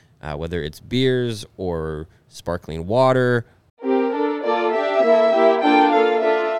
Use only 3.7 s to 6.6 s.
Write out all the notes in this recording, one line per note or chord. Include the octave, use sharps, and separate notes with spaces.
C4 G4 A#4
D4 A4
A#3 F4 A4 D5
D4 G4 E5
A#3 E4 A4
A#3 E4 G4
A#3 D4 F4 A4 G5
A#3 F4 A4 F5
D4 F4 A4 E5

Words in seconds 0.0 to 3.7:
uh, whether it's beers or sparkling water